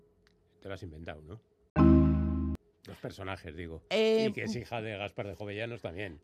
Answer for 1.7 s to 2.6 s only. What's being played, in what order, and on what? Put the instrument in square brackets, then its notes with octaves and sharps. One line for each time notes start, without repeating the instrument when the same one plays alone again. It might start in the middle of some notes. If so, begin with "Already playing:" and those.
[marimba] D#2 D#3 G#3 C4 E4